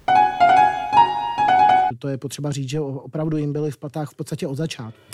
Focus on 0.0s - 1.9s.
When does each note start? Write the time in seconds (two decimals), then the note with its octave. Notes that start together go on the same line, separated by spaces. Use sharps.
0.08 F#5
0.15 G#5
0.40 F5
0.49 F#5
0.57 G#5
0.93 G#5
0.97 A#5
1.38 G#5
1.48 F#5
1.59 G#5
1.69 F#5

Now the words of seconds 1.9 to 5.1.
To je potřeba říct, že opravdu jim byli v platách v podstatě od začátku.